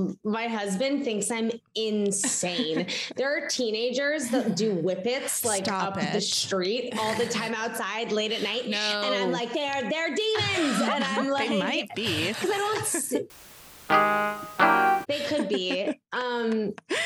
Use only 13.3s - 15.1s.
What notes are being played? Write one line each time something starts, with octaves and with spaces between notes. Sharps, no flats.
D#3 G#3 G4 G#4
F#3 A#3 D4 E4 F#4 G4 G5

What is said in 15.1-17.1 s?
They could be, um,